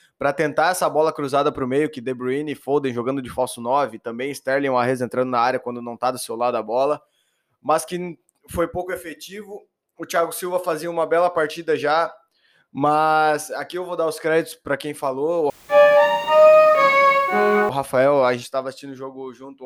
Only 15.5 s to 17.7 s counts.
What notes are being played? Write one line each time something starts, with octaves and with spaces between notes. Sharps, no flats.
D5 G#5
A#5
D#5
C#5
G#3 F#4